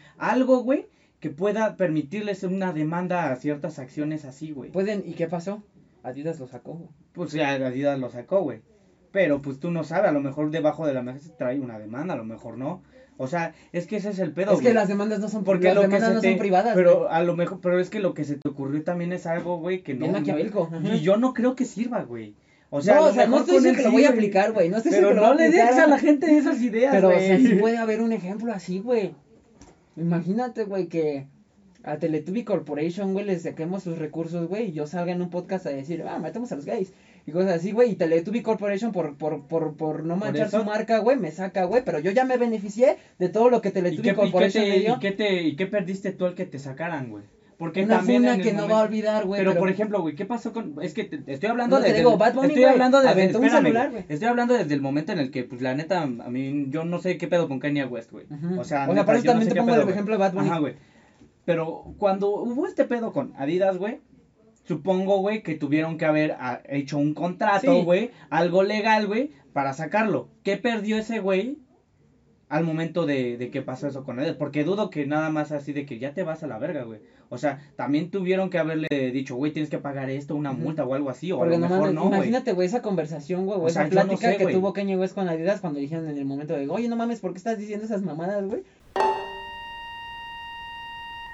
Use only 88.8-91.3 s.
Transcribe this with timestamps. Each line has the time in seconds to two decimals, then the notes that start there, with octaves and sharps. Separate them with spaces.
88.96 G3 A5 A#5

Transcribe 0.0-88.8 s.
algo, güey, que pueda permitirles una demanda a ciertas acciones así, güey. Pueden, ¿y qué pasó? Adidas lo sacó, güey. Pues ya Adidas lo sacó, güey. Pero pues tú no sabes, a lo mejor debajo de la mesa se trae una demanda, a lo mejor no. O sea, es que ese es el pedo, es que las demandas no son Porque las demandas no te- son privadas. Pero güey. a lo mejor, pero es que lo que se te ocurrió también es algo, güey, que no. Bien ajá. Y yo no creo que sirva, güey. O sea, no, o sea, no estoy diciendo que lo voy a aplicar, güey. No estoy diciendo que lo no voy a le aplicar. dejes a la gente esas ideas, Pero, o güey. sea, sí puede haber un ejemplo así, güey. Imagínate, güey, que a Teletubby Corporation, güey, les saquemos sus recursos, güey, y yo salga en un podcast a decir, ah, matemos a los gays. Y cosas así, güey, y Teletubby Corporation por, por, por, por no manchar su marca, güey, me saca, güey, pero yo ya me beneficié de todo lo que ¿Y Teletubby qué, y qué Corporation te, dio. y qué te, y qué perdiste tú al que te sacaran, güey? Porque Una también funa que no momento- va a olvidar, güey. Pero, por ejemplo, güey, ¿qué pasó con...? Es que te, te estoy hablando No, te desde... digo, Bad Bunny, estoy hablando desde... aventó un espérame, celular, güey. Estoy hablando desde el momento en el que, pues, la neta, a mí, yo no sé qué pedo con Kanye West, güey. Ujú. O sea, O sea, por eso yo no también sé te pongo pedo, el ejemplo de Bad Bunny. Ajá, güey. Pero cuando hubo este pedo con Adidas, güey, supongo, güey, que tuvieron que haber ah, hecho un contrato, Sí. güey, algo legal, güey, para sacarlo. ¿Qué perdió ese güey al momento de, de que pasó eso con Adidas? Porque dudo que nada más así de que ya te vas a la verga, güey. O sea, también tuvieron que haberle dicho, güey, tienes que pagar esto, una multa o algo así, o a lo no mejor no, imagínate, güey, esa conversación, güey, o esa sea, yo no plática sé, que tuvo Kanye West con Adidas cuando dijeron en el momento de, oye, no mames, ¿por qué estás diciendo esas mamadas, güey?